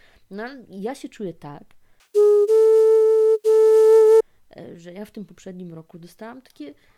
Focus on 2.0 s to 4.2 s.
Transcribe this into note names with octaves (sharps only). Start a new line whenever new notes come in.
G#4
A4
A4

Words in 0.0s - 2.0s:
No, ja się czuję tak,